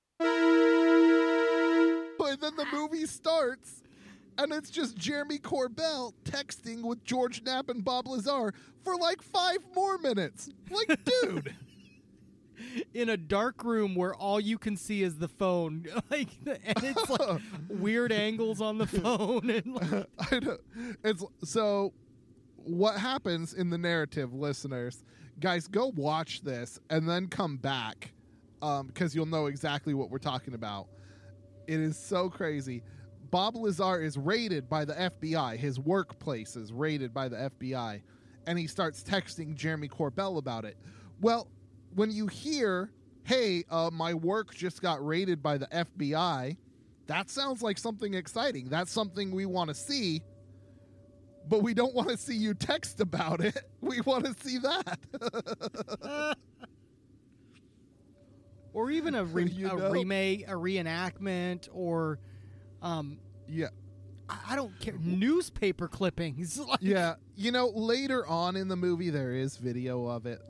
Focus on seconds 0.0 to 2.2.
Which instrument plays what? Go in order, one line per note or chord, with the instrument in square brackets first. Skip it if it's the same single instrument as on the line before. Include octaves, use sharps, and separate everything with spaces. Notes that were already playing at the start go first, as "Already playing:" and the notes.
[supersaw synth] E4 A#4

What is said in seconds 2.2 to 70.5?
And then the movie starts, and it's just Jeremy Corbell texting with George Knapp and Bob Lazar for like five more minutes. Like, dude. in a dark room where all you can see is the phone, like, and it's like weird angles on the phone, and like, I know. It's so. What happens in the narrative, listeners? Guys, go watch this and then come back, because you'll know exactly what we're talking about. It is so crazy. Bob Lazar is raided by the FBI. His workplace is raided by the FBI, and he starts texting Jeremy Corbell about it. Well, when you hear, "Hey, uh, my work just got raided by the FBI," that sounds like something exciting. That's something we want to see, but we don't want to see you text about it. We want to see that. or even a, re- You a remake, a reenactment, or um, yeah. I I don't care, newspaper clippings. Like, Yeah, you know, later on in the movie there is video of it.